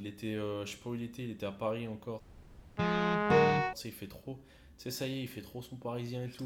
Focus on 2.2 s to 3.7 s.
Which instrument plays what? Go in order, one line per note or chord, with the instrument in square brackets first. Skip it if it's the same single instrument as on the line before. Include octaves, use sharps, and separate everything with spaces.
[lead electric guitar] F3 [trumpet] G#3
[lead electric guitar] D3 F#3 [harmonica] F#4 [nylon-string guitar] A#4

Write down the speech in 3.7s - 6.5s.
Tu sais, il fait trop. Tu sais, ça y est, il fait trop son parisien et tout.